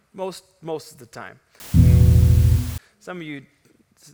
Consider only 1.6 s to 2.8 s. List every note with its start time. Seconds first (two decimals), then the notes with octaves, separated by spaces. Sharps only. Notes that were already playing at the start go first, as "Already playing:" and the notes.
1.74 E1 A1 E2 B2